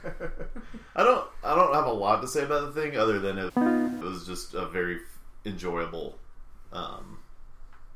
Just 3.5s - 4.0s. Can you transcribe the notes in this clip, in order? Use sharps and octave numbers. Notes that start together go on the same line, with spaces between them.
B3 D#4 F4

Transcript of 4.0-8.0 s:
was just a very enjoyable um,